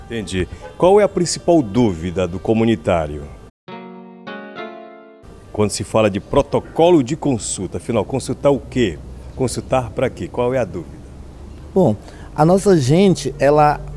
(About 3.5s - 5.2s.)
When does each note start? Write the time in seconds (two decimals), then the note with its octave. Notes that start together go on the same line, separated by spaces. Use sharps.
3.68 F#3 A#3
4.27 G#3 C#4 F#4
4.56 A3 F4 E5 F5